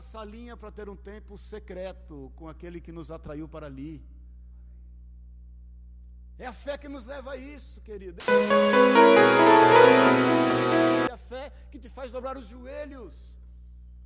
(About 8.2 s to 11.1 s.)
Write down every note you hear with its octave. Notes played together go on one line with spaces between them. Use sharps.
G#3 B4
G#3 C#5
C4 B4
E4 A#4
B2 G#4
E4
A4
B2
A#4
B4
C4
B2
E4
B2
E4